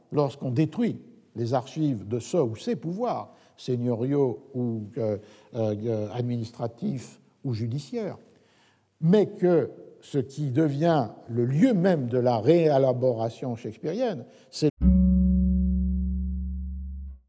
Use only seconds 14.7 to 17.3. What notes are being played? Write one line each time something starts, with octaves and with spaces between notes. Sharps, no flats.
C#2 F#3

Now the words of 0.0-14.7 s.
lorsqu'on détruit les archives de ce ou ces pouvoirs, seigneuriaux ou euh, euh, administratifs ou judiciaires, mais que ce qui devient le lieu même de la réélaboration shakespearienne, c'est